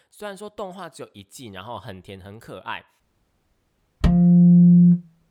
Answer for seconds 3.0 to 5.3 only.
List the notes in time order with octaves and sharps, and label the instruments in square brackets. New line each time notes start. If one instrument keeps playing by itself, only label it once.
[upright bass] F3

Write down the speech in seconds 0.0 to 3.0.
虽然说动画只有一季，然后很甜很可爱，